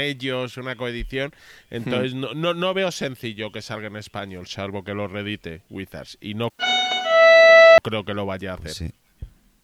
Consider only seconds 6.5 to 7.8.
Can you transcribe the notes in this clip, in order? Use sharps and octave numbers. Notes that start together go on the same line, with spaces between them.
F#5
E5